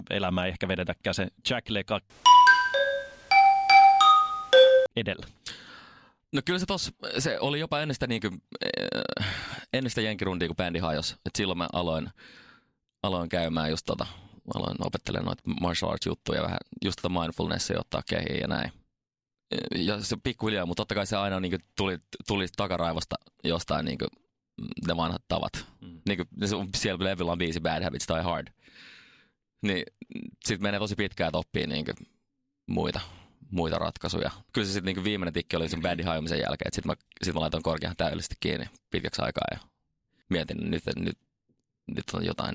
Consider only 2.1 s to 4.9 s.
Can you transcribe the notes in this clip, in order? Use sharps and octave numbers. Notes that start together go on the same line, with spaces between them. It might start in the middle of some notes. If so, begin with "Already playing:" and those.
B5
G6
C#5
G5
G5
D#6
C5